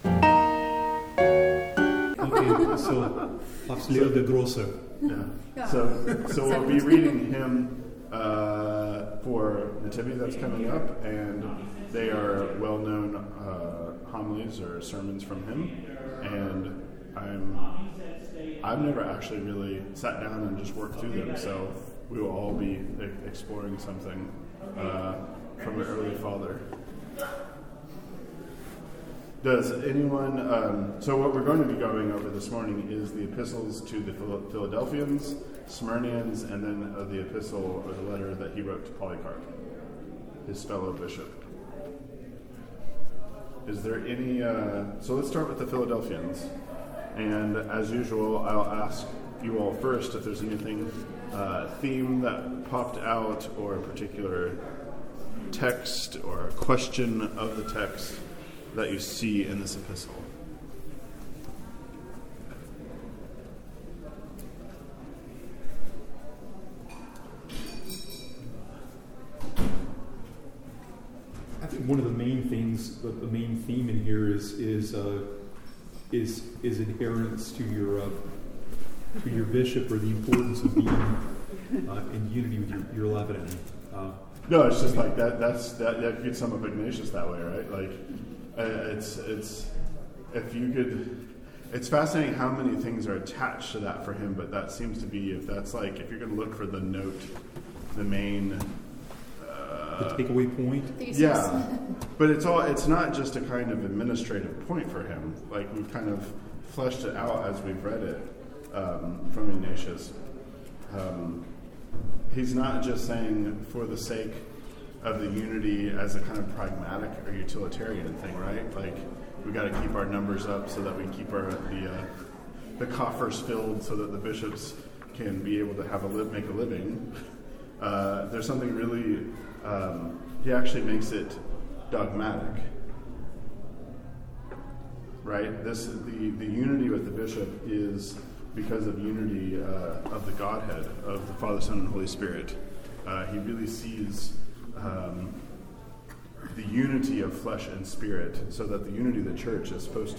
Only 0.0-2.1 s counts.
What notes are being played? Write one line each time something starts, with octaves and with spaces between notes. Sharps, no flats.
F2 A#2 G3
A#3 D#4 A#5 E7
D#2 F#4 C#5 F5
D4 F#4 G4 F#6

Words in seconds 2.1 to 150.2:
Okay, so Pops Leo de Grosso. Yeah. Yeah. So, so we'll be reading him uh, for Nativity that's coming up, and they are well-known uh, homilies or sermons from him. And I'm I've never actually really sat down and just worked through them, so we will all be e- exploring something uh, from an early father. Does anyone? Um, so, what we're going to be going over this morning is the epistles to the Phil- Philadelphians, Smyrnaeans, and then uh, the epistle or the letter that he wrote to Polycarp, his fellow bishop. Is there any? Uh, so, let's start with the Philadelphians. And as usual, I'll ask you all first if there's anything uh, theme that popped out or a particular text or a question of the text that you see in this epistle. I think one of the main things, the, the main theme in here is is uh, is is adherence to your uh, to your bishop or the importance of being uh, in unity with your your leavened. Uh, No, it's just like that. That's that. That could sum up Ignatius that way, right? Like, it's it's if you could. It's fascinating how many things are attached to that for him, but that seems to be if that's like if you're going to look for the note, the main. the Uh, takeaway point. Thesis. yeah, but it's all. It's not just a kind of administrative point for him. Like we've kind of fleshed it out as we've read it um, from Ignatius. Um, he's not just saying for the sake of the unity as a kind of pragmatic or utilitarian thing, right? Like we got to keep our numbers up so that we keep our the uh, the coffers filled so that the bishops can be able to have a li- make a living. Uh, there's something really. Um, he actually makes it dogmatic, right? This the the unity with the bishop is because of unity uh, of the Godhead of the Father, Son, and Holy Spirit. Uh, he really sees um, the unity of flesh and spirit, so that the unity of the church is supposed